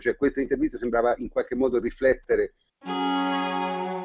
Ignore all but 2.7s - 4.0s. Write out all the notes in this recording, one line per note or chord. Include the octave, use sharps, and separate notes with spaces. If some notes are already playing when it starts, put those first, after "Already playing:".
F#3 C#4 G#4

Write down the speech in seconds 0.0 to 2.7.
Cioè, questa intervista sembrava in qualche modo riflettere